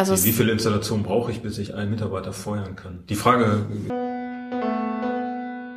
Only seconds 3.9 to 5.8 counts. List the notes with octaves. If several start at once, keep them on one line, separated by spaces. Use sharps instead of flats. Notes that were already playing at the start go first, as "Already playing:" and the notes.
Already playing: B3
B3
A3
B3